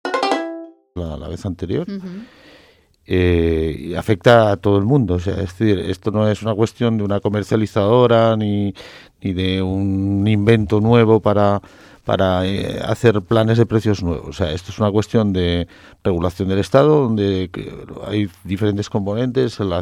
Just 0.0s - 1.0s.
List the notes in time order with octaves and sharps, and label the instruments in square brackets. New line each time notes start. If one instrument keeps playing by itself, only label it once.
[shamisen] F#4
C5
G4
E4